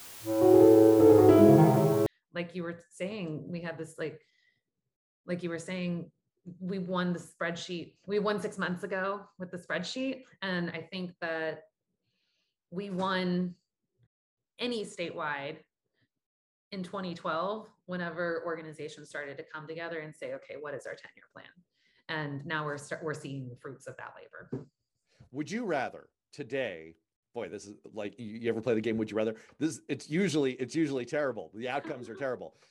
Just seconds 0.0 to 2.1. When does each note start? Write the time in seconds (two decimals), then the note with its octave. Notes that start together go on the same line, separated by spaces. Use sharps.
0.22 A2
0.41 F#4
0.53 G#4
0.61 A4
0.99 G#2 A4
1.09 G#4
1.18 F#4
1.29 E4
1.38 G#3
1.48 C#3
1.57 D#3
1.66 C3
1.76 A2